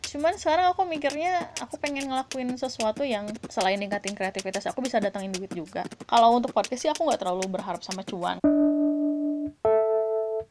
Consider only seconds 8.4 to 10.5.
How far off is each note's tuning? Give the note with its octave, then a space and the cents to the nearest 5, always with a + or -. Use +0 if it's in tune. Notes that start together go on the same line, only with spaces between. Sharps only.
D4 +0 D#5 +35
A4 +0 E5 +0